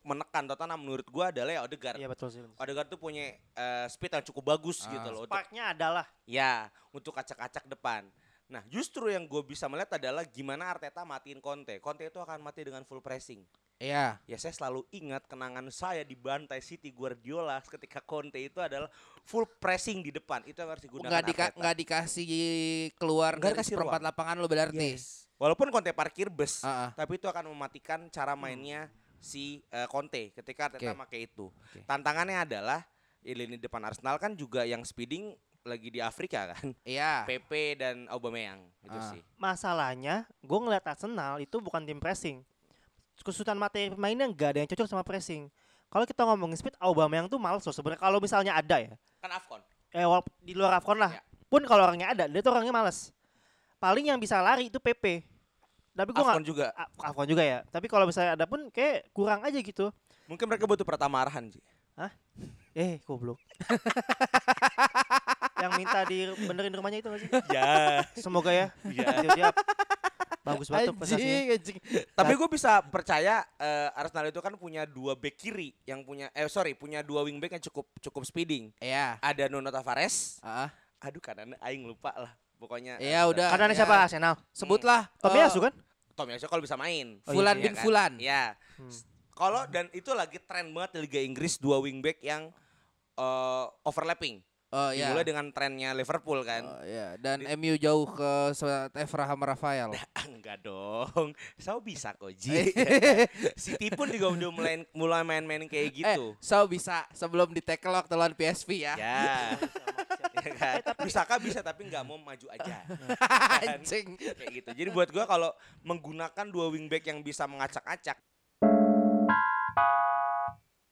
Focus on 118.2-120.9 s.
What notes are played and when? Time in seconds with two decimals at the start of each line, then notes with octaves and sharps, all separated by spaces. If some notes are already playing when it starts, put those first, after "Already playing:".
118.62 G#3 A3 D4 C#5 E5 F5
119.29 A5 B5 C6 F6 G6 G#6
119.77 F5 G#5 B5 C#6 D#6 F#6